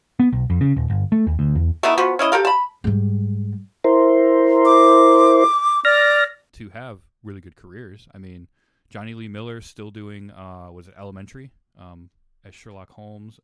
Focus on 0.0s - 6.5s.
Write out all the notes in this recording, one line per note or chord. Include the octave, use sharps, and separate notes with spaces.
B3
B1
F2
C#3
D#1
G1
A3
D#2
D2
E2
A3 B3 D#4 E4
F3 B3 F#4
C#4 E4 D#5
G4 A4 A#4 F5
A5 B5
G#2 G3
E4 A#4 C5
D6
D5 F6 A#6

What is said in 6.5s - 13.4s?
to have really good careers. I mean, Jonny Lee Miller still doing uh, was it Elementary um, as Sherlock Holmes.